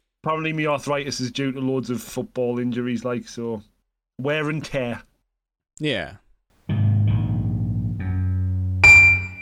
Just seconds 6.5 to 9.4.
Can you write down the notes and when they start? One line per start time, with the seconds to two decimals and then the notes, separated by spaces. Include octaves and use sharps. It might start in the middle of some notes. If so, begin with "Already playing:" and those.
6.69 G#2 C3 D#3
7.07 A#1 G#2 D#3
7.99 F#2
8.84 D7